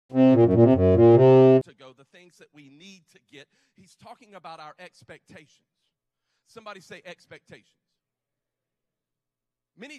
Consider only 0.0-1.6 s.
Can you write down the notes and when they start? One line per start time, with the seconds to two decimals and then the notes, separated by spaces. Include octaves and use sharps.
0.12 C3
0.33 A#2
0.43 F#2
0.53 A#2
0.63 C3
0.73 F#2
0.94 A#2
1.14 C3